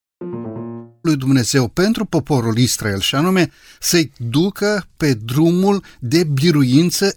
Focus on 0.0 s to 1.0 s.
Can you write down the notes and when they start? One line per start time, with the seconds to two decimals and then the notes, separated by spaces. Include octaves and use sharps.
0.21 F3
0.33 A#2
0.44 A2
0.56 A#2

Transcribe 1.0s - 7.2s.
lui Dumnezeu pentru poporul Israel și anume să-i ducă pe drumul de biruință